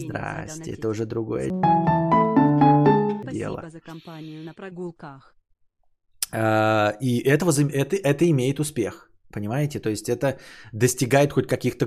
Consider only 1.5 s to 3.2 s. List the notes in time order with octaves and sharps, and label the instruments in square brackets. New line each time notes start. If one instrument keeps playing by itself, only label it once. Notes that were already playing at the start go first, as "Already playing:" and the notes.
Already playing: [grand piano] F#3
E3 G#5
E3 A5
A3 B5
D3 A5
D3 G#5
G#3 A5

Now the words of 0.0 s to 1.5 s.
здрасте, это уже другое